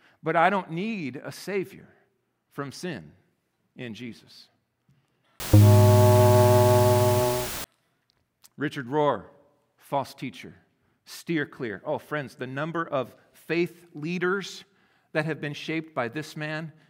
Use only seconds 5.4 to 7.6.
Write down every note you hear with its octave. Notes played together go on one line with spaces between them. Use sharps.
G#2 B2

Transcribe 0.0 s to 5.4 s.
but I don't need a Savior from sin in Jesus.